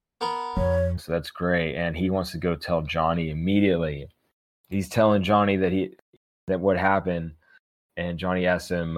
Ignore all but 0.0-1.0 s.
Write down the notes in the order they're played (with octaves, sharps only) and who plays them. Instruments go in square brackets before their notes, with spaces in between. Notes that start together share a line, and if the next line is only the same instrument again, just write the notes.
[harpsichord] B3 A#4
[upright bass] F2 [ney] C#5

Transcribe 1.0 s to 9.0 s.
So that's great. And he wants to go tell Johnny immediately. He's telling Johnny that he that what happened, and Johnny asks him.